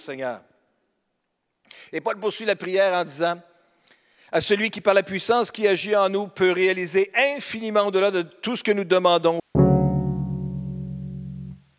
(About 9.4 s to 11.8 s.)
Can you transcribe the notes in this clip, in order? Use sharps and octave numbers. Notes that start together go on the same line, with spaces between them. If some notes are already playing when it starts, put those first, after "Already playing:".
D2 C#3 F#3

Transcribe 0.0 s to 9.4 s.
Seigneur. Et Paul poursuit la prière en disant, à celui qui, par la puissance qui agit en nous, peut réaliser infiniment au-delà de tout ce que nous demandons